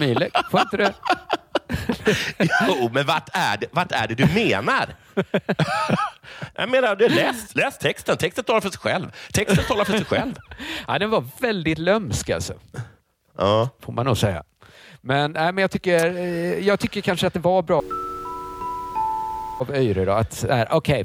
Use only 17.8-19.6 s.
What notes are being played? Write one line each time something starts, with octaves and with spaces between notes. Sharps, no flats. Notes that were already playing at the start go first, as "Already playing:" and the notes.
Already playing: D4 F#4 A#4
E6
B5
B5
A5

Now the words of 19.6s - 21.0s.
av Öjre då. Att, Okej,